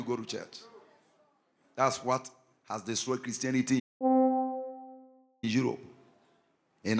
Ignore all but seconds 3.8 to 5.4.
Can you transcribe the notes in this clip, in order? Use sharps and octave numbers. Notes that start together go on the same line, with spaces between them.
C4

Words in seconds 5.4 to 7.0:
in Europe, in